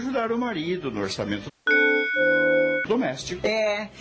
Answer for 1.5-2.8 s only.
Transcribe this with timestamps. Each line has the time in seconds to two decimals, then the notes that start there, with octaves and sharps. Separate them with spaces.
1.67 C4 D4 A4 F#6 C#7
2.16 E2 D4 C5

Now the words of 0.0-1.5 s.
ajudar o marido no orçamento